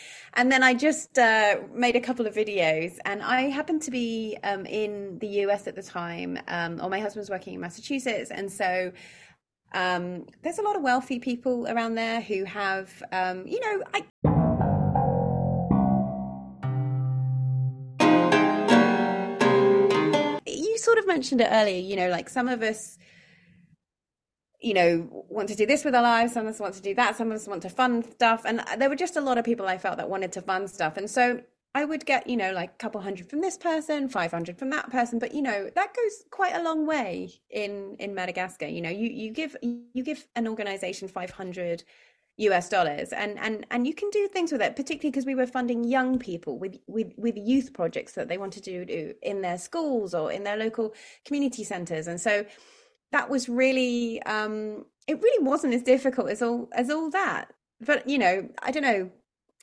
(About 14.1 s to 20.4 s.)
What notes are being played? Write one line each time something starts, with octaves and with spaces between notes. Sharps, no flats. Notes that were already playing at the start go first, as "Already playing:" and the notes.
A1 E2 D3
A#1 F2
G1 F#2
F1
C2
C3
F2 G#2 F3 D#4
G#3 D#4 G#4 E5 G5
F#3 G3 A#3 A#4
C3 G3 G#3 A#3
D#3 G#3
D4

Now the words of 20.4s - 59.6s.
you sort of mentioned it earlier. You know, like some of us you know, want to do this with their lives. Some of us want to do that. Some of us want to fund stuff. And there were just a lot of people I felt that wanted to fund stuff. And so I would get, you know, like a couple hundred from this person, 500 from that person. But, you know, that goes quite a long way in, in Madagascar. You know, you, you give, you give an organization 500 US dollars and, and, and you can do things with it, particularly because we were funding young people with, with, with youth projects that they wanted to do in their schools or in their local community centers. And so, that was really um it really wasn't as difficult as all as all that. But you know i don't know.